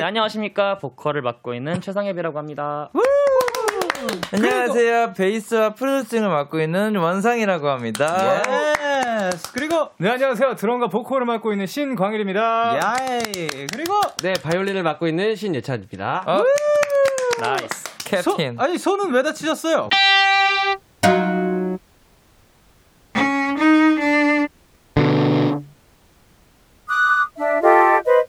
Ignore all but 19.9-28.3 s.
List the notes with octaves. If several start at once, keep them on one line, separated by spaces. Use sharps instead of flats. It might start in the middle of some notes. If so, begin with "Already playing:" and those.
G4
F#3 D#4 F4
C#4
D#4
D4
B2 D3
D6 D#6 F#6
D4 E5
F4 G4 A4 D#5
B4 C5 D#5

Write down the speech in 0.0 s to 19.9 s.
네, 안녕하십니까. 보컬을 맡고 있는 최상엽이라고 합니다. 안녕하세요. 베이스와 프로듀싱을 맡고 있는 원상이라고 합니다. Yes. 그리고 네, 안녕하세요. 드럼과 보컬을 맡고 있는 신광일입니다. 야이 그리고 네, 바이올린을 맡고 있는 신예찬입니다. 어, nice. 손 captain. 아니 손은 왜 다치셨어요?